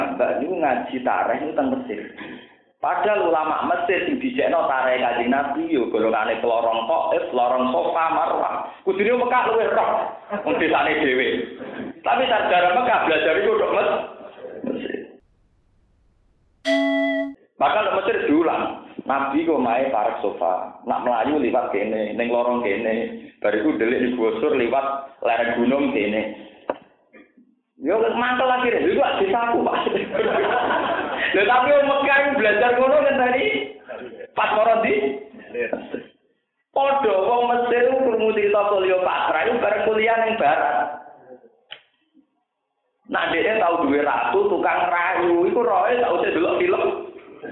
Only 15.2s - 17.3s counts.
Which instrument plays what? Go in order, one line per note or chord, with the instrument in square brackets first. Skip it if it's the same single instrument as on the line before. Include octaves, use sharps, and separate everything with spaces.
[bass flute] C#4 [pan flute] E5